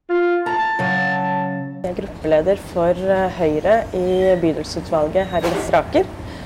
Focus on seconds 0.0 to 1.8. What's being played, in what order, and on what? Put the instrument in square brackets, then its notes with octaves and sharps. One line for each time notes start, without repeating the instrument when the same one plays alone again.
[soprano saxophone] F4
[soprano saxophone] A5 [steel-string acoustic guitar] A#5
[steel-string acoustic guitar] C#3 F#3